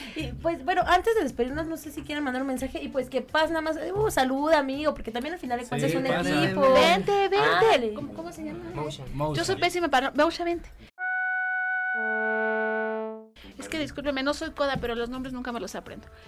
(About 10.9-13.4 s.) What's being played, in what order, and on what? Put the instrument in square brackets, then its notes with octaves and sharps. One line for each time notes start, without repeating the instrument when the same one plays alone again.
[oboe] F#5
[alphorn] A3